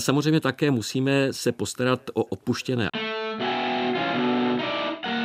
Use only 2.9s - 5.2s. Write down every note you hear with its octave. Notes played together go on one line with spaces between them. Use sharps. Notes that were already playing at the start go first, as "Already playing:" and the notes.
A3
B2 F#4 E5 G5 G#5
E3 C#4 F4
B2 D3
D#4 E4 D5
A#3 A#4 F#5